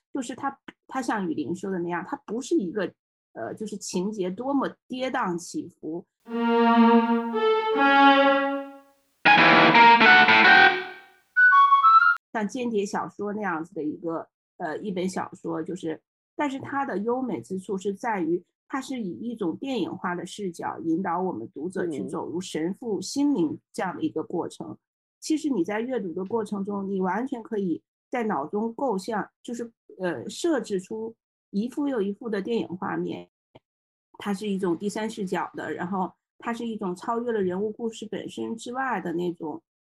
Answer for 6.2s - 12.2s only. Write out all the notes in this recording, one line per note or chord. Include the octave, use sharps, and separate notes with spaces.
A#3
A4
C#4
D#3 G#5
D#2 E3
A#3
A3 F#5
A2
F#4 G5
F#6
C#6
C#6
E6
F6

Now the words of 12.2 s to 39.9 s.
像间谍小说那样子的一个，呃，一本小说。就是，但是它的优美之处是在于，它是以一种电影化的视角引导我们读者去走入神父心灵这样的一个过程。其实你在阅读的过程中，你完全可以在脑中构象，就是呃，设置出一幅又一幅的电影画面。它是一种第三视角的，然后它是一种超越了人物故事本身之外的那种，